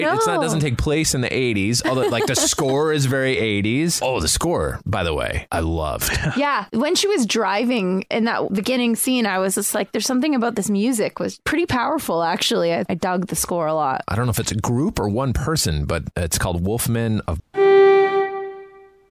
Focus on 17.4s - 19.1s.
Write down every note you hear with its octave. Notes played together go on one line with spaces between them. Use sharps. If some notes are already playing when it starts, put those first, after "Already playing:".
G4